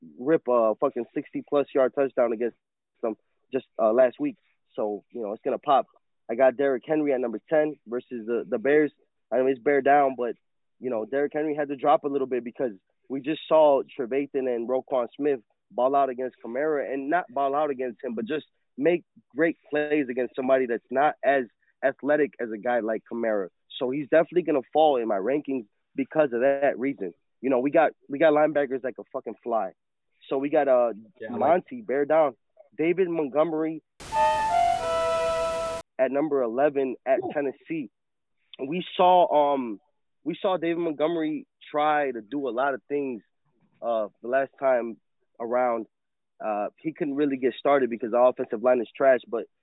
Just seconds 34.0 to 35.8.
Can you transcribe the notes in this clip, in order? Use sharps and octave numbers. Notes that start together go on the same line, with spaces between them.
D#5 A5
F5 F#5
B4 E5